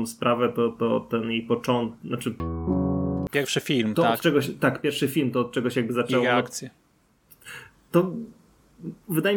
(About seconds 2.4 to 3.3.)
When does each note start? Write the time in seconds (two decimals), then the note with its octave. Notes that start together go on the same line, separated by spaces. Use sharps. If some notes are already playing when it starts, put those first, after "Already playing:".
Already playing: E2 C#6
2.67 C#3 F#3